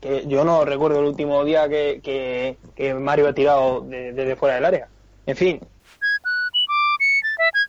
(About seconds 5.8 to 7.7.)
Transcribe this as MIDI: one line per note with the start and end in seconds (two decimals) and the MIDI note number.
6.02 6.16 92
6.25 6.48 90
6.54 6.65 102
6.68 6.95 86
7.00 7.21 97
7.23 7.38 93
7.38 7.49 76
7.54 7.62 92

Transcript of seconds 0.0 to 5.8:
Que yo no recuerdo el último día que, que, que Mario ha tirado de- desde fuera del área. En fin.